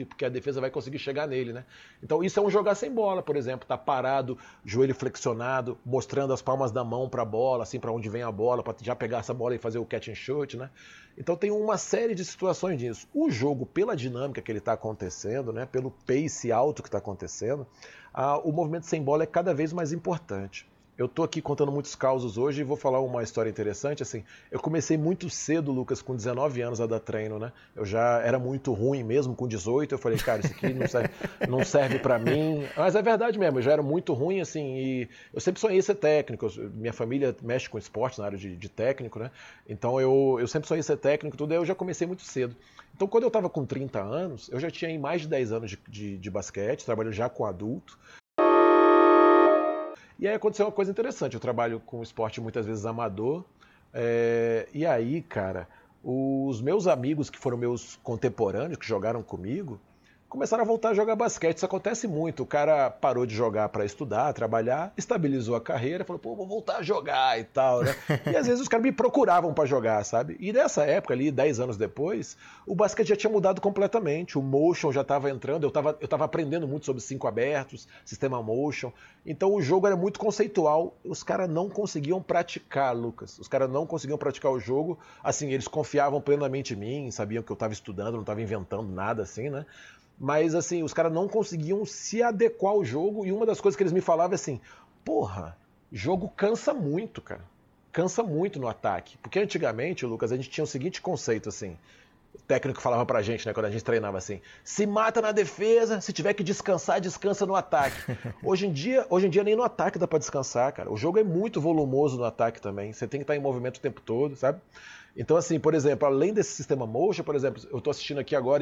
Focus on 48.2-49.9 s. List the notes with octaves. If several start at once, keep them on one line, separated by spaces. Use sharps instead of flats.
D#4 F4 G4 A4 C#5 D#5